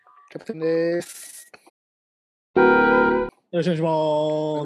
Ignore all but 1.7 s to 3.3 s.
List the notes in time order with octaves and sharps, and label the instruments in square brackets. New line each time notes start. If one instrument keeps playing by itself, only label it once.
[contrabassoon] D1 [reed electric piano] F#4 [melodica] A#4 G5 [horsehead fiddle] B4